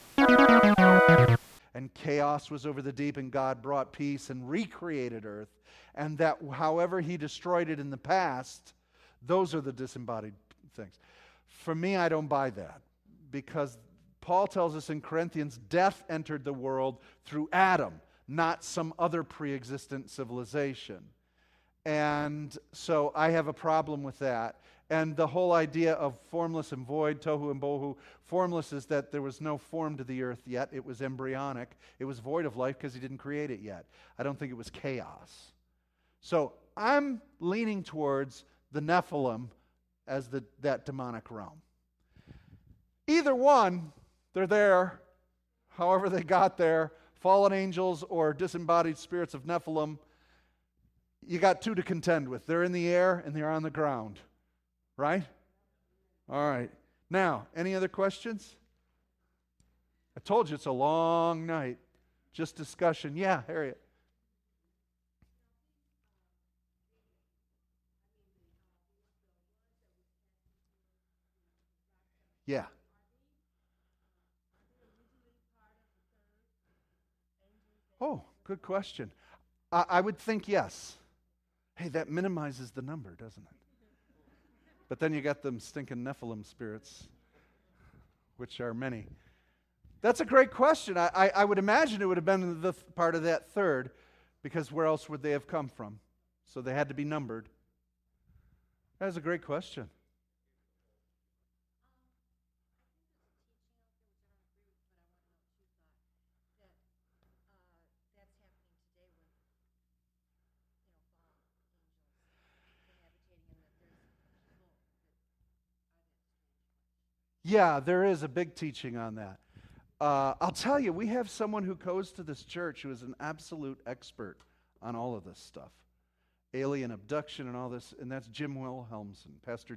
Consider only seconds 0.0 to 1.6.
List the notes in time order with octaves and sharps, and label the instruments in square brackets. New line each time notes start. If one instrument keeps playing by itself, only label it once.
[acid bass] C#4 [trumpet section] E4 B4 D#5 F#5
[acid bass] B3
C#4
A#3
G#3
[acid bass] F#3 [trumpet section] E4 B4 D#5 F#5
[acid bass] E3
B2
A#2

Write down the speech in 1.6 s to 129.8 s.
and chaos was over the deep, and God brought peace and recreated earth. And that however He destroyed it in the past, those are the disembodied things. For me, I don't buy that because Paul tells us in Corinthians death entered the world through Adam, not some other pre existent civilization. And so I have a problem with that. And the whole idea of formless and void, tohu and bohu, formless is that there was no form to the earth yet. It was embryonic. It was void of life because he didn't create it yet. I don't think it was chaos. So I'm leaning towards the Nephilim as the, that demonic realm. Either one, they're there, however they got there, fallen angels or disembodied spirits of Nephilim you got two to contend with. They're in the air and they're on the ground. Right? All right. Now, any other questions? I told you it's a long night. Just discussion. Yeah, Harriet. Yeah. Oh, good question. I, I would think yes. Hey, that minimizes the number, doesn't it? But then you got them stinking Nephilim spirits, which are many. That's a great question. I, I, I would imagine it would have been the th- part of that third, because where else would they have come from? So they had to be numbered. That is a great question. Yeah, there is a big teaching on that. Uh, I'll tell you, we have someone who goes to this church who is an absolute expert on all of this stuff alien abduction and all this, and that's Jim Wilhelmsen, Pastor